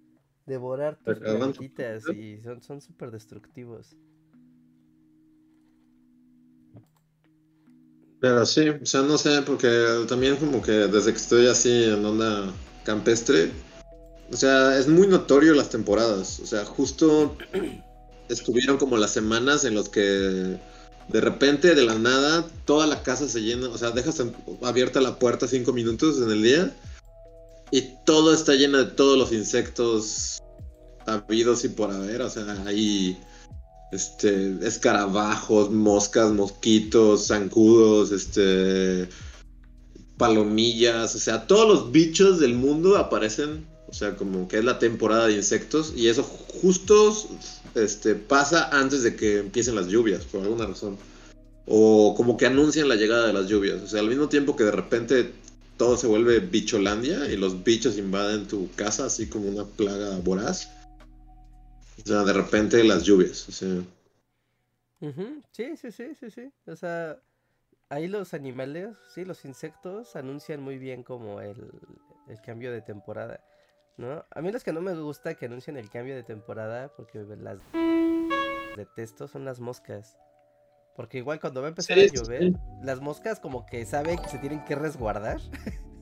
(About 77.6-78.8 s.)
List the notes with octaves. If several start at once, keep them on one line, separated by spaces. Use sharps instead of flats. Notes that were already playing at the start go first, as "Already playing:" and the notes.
E4
C#5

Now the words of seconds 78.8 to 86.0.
detesto, son las moscas. Porque igual cuando va a empezar a llover, las moscas como que saben que se tienen que resguardar.